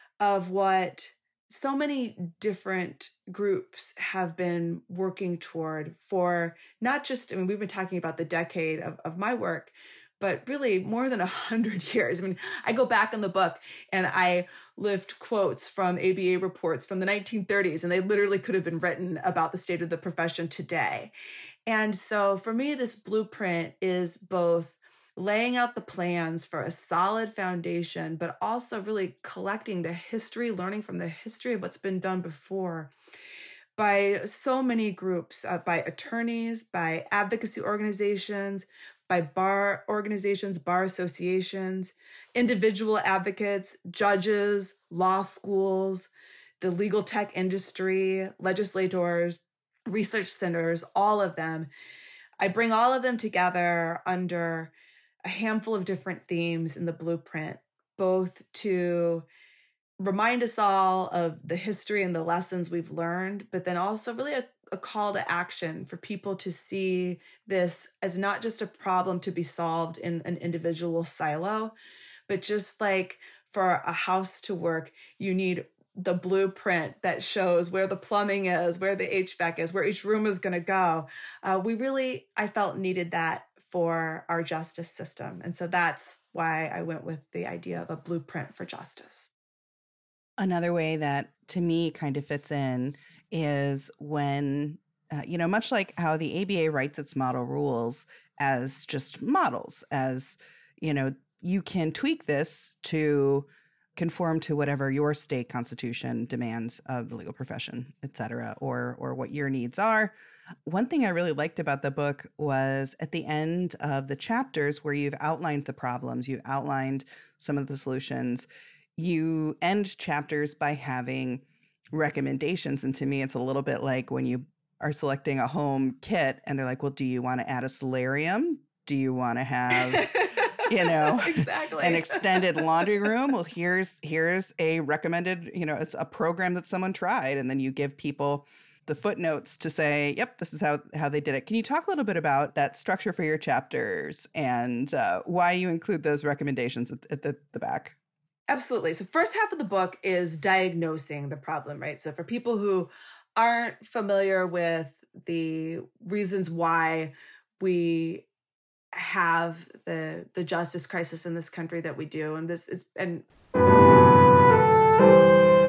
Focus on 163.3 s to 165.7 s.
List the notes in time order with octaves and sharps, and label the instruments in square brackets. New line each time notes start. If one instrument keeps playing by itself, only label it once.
[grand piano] F#2 A2 [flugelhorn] B4
[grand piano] G2 B2
C3 E3
D3 F#3
[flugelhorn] A4
[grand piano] E3 G3 [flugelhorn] C5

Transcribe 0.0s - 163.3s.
of what so many different groups have been working toward for not just, I mean, we've been talking about the decade of, of my work, but really more than a hundred years. I mean, I go back in the book and I lift quotes from ABA reports from the 1930s, and they literally could have been written about the state of the profession today. And so for me, this blueprint is both laying out the plans for a solid foundation, but also really collecting the history, learning from the history of what's been done before by so many groups, uh, by attorneys, by advocacy organizations, by bar organizations, bar associations, individual advocates, judges, law schools, the legal tech industry, legislators, research centers, all of them. I bring all of them together under a handful of different themes in the blueprint, both to remind us all of the history and the lessons we've learned, but then also really a, a, call to action for people to see this as not just a problem to be solved in an individual silo, but just like for a house to work, you need the blueprint that shows where the plumbing is, where the HVAC is, where each room is going to go. Uh, we really, I felt needed that for our justice system. And so that's why I went with the idea of a blueprint for justice. Another way that to me kind of fits in is when, uh, you know, much like how the ABA writes its model rules as just models, as, you know, you can tweak this to conform to whatever your state constitution demands of the legal profession, et cetera, or or what your needs are. One thing I really liked about the book was at the end of the chapters where you've outlined the problems, you've outlined some of the solutions you end chapters by having recommendations. And to me, it's a little bit like when you are selecting a home kit and they're like, well, do you want to add a solarium? Do you want to have, you know, exactly. an extended laundry room? Well, here's here's a recommended, you know, it's a program that someone tried. And then you give people the footnotes to say, yep, this is how, how they did it. Can you talk a little bit about that structure for your chapters and uh, why you include those recommendations at, at the, the back? Absolutely. So first half of the book is diagnosing the problem, right? So for people who aren't familiar with the reasons why we have the the justice crisis in this country that we do and this is and